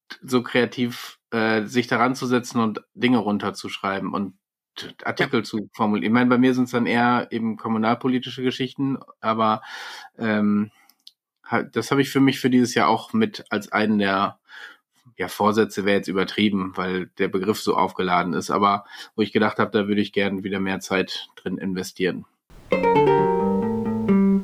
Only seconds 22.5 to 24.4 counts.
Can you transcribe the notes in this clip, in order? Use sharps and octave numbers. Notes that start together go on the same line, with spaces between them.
F#2 C5
A#4
D3 A4
G4 A#4
F#3
G2
A2
A2
G3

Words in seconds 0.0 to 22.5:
so kreativ äh, sich daran zu setzen und Dinge runterzuschreiben und Artikel zu formulieren. Ich meine, bei mir sind es dann eher eben kommunalpolitische Geschichten, aber ähm, halt, das habe ich für mich für dieses Jahr auch mit als einen der ja, Vorsätze wäre jetzt übertrieben, weil der Begriff so aufgeladen ist, aber wo ich gedacht habe, da würde ich gerne wieder mehr Zeit drin investieren.